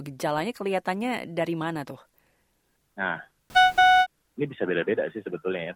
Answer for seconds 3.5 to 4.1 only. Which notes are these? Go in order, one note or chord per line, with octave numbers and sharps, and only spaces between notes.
F#5
F#5